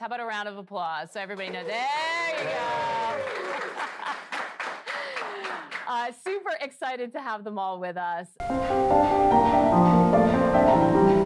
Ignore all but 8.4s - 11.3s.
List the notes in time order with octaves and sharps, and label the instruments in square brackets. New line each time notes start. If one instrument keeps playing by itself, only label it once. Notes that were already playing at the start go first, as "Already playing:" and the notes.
Already playing: [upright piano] F5
[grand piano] C4
G4
[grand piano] D4 [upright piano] F5 A5
[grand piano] G4
[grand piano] A#3 [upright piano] G5 A#5
[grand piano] D4 [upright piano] E5 G5
[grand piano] F3
A#3
[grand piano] A3 [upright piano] D5 F5
[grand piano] C4
[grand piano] D4 [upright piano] E5 G5
[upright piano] G5 A#5
[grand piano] E3
[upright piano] G5 A#5
[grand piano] G3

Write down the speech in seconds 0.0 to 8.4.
How about a round of applause so everybody knows? There you go. Uh, super excited to have them all with us.